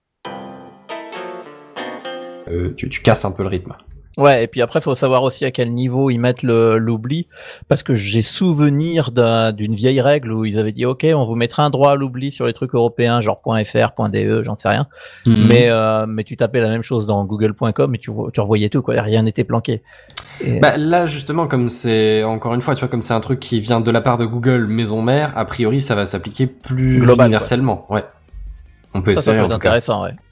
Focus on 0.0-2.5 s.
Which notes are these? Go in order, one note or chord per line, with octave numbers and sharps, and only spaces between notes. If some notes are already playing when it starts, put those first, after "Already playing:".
G1 C2 F2 B4 G5
A3 E4 A4 A#4 D#5
F3 F#3 A#3 F#4 A4
D3
B2 A#3 C4 D4 D#4 F#4
F3 C4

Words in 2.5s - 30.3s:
tu casses un peu le rythme. Ouais, et puis après, faut savoir aussi à quel niveau ils mettent l'oubli, parce que j'ai souvenir d'un- d'une vieille règle où ils avaient dit, ok, on vous mettra un droit à l'oubli sur les trucs européens, genre .fr, .de, j'en sais rien. Mhm. Mais euh, mais tu tapais la même chose dans google.com et tu, tu revoyais tout, quoi. Rien n'était planqué. Et- Bah, là, justement, comme c'est, encore une fois, tu vois, comme c'est un truc qui vient de la part de Google maison mère, a priori, ça va s'appliquer plus Global, universellement, ouais. On peut ça, ça espérer, en tout cas. intéressant, ouais.